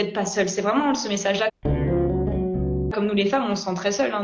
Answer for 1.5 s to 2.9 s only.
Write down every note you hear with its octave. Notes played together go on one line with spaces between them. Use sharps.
C#2 B2 D3
F3
F#3
G#3
F#3
C#2 B2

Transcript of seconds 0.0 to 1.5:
êtes pas seul. C'est vraiment ce message-là,